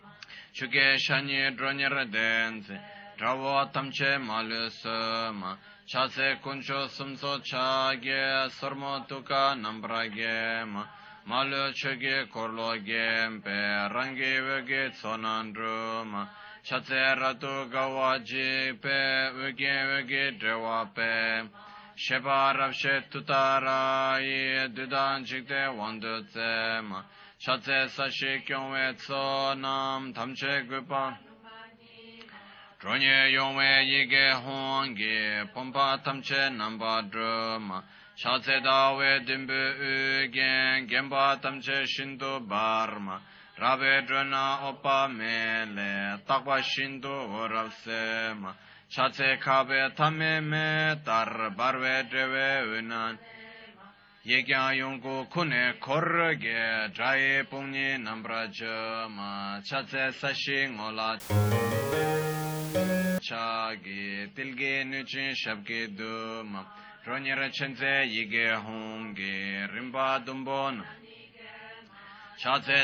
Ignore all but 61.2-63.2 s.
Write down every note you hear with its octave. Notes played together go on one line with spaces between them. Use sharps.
G#2
A#2
C#3
D#3
F#3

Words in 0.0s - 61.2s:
Chuke shanye dronyer denze drawo tamche malu sema. Chase kuncho sumso chage sormo tuka nambra gema. Malu chuge korlo gempe rangi vege tsonandruma Chatserato gawaji pe vige vige drewa pe. Sheba rabshe tutarayi dudan chikde wandu tse ma Chatse sashi kyongwe tso nam tamche gupa. Dronye yongwe yige hongi pompa tamche namba druma. Chatse dawe dimbu ugen genpa tamche shindu barma. rāpe drona opa me le takwa shindu oral se ma. Chace kāpe tame me tar barwe drewe unan yekya yungu kune korge draye pungi nambra je ma chace sashi ngola